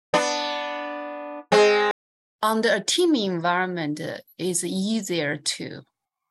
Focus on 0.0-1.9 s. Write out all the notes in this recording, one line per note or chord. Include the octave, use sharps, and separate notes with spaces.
B3 D4
G#3 C4